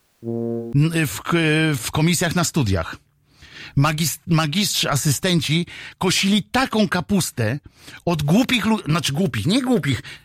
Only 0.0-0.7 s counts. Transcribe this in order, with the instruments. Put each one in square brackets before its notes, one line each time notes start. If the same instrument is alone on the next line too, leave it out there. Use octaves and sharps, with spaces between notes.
[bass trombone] A#2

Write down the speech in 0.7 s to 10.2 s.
w, w komisjach na studiach. Magist, magistrzy, asystenci kosili taką kapustę od głupich ludzi, znaczy głupich, nie głupich,